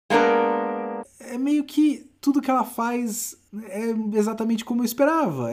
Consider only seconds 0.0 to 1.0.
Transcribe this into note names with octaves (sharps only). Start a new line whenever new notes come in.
G#3 A#3 B3 D4 A#4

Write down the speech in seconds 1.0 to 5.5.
é meio que tudo que ela faz é exatamente como eu esperava.